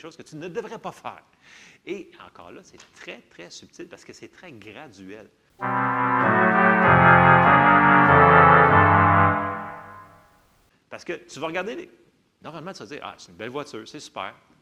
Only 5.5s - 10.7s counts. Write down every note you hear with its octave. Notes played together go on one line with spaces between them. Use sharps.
B2 G3 C4
A2 F#3 A3 F#4
G4
F2 C3 F3 G#4
C#3 F#3 A#3 D4
F2 C#3 E3 A4
G2 E3 G#3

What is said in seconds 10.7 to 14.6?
Parce que tu vas regarder les... Normalement, tu vas dire, ah, c'est une belle voiture, c'est super.